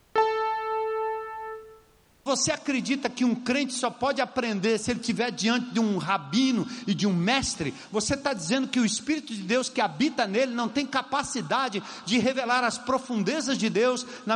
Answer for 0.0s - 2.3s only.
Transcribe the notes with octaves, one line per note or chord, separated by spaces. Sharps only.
A4 A5